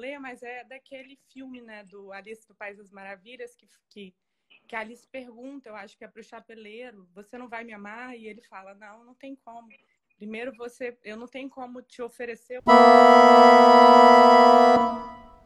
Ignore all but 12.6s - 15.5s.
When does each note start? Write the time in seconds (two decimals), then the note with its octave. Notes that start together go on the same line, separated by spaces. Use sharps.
12.68 A#3 B3 E5 B5